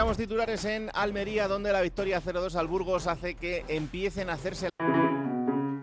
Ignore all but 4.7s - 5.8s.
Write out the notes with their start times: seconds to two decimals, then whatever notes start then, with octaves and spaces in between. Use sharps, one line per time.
4.80 E3
4.87 C#3
4.94 E3
5.03 C#3
5.25 B2
5.47 C#3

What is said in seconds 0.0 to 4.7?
Arrancamos titulares en Almería, donde la victoria 0-2 al Burgos hace que empiecen a hacerse